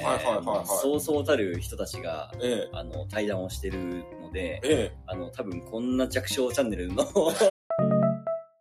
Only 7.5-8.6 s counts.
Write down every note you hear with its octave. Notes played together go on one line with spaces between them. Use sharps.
E5
C#3 F#3 A3 D#5
D#5
E5
E5